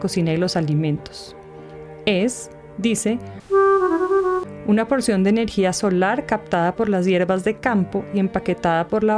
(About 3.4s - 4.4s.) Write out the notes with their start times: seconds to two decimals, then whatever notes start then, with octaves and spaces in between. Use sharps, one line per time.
3.50 G4
3.79 F#4
3.89 E4
3.98 F#4
4.09 G4
4.22 F#4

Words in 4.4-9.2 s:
una porción de energía solar captada por las hierbas de campo y empaquetada por la